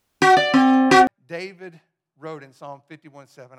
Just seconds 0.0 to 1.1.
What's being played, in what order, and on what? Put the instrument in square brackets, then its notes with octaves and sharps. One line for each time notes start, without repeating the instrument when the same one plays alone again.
[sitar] F#4
D5
C4
F#4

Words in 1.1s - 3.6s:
David wrote in Psalm 51 7.